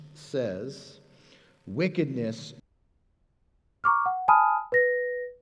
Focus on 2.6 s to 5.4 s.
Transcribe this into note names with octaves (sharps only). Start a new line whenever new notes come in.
A#5 C#6 D6 F6
F#5
G#5 A5 B5 D#6 F6 D#7
B4 A#6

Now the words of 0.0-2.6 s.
says, wickedness